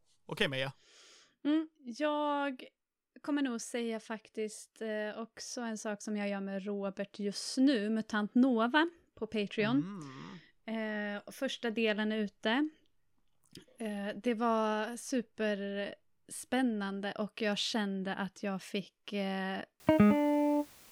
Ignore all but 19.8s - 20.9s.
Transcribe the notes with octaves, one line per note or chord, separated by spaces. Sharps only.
D#4
G#3
D4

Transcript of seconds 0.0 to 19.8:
Okej Mia. Mm, jag kommer nog säga faktiskt eh, också en sak som jag gör med Robert just nu, Mutant Nova på Patreon. Mm. Eh, första delen är ute. Eh, det var superspännande och jag kände att jag fick eh,